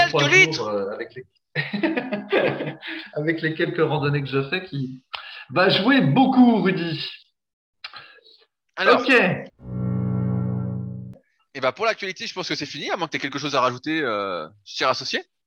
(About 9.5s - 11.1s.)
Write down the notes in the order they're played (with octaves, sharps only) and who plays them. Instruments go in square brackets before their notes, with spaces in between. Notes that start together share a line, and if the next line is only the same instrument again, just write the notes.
[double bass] B1 G2